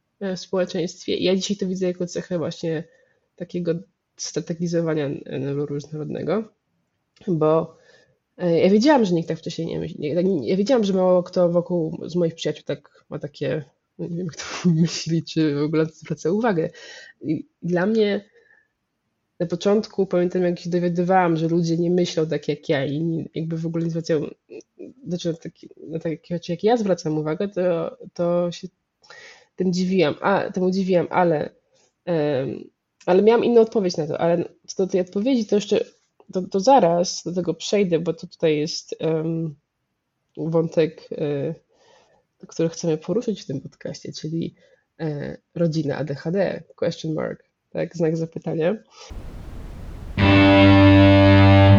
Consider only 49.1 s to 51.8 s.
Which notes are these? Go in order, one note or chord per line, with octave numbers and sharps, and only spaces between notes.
G2 D4